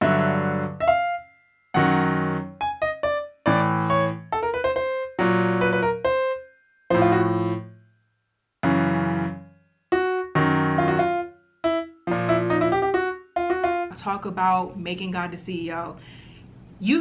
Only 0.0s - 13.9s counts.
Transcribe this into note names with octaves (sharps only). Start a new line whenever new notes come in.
G2 D3 F#3 E5
E5
F5
F#2 D#3 F#3 F#5
G#5
D#5
D5
A2 E3 D5
C#5
A4
A#4
B4
C5
C5
A#2 F#3
B4
B4
A#4
C5
A2 F3 C5
F4
F#4
F#2 C#3 E3
F#4
F#2 D#3 F#3
F4
F#4
F4
E4
A#2 F3
E4
D#4
E4
G4
G4
F#4
F4
F#4
F4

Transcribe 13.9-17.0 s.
talk about making God the CEO, you